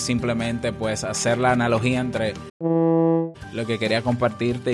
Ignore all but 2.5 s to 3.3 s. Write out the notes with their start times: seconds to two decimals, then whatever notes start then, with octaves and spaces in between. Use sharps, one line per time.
2.62 E3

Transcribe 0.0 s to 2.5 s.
simplemente pues hacer la analogía entre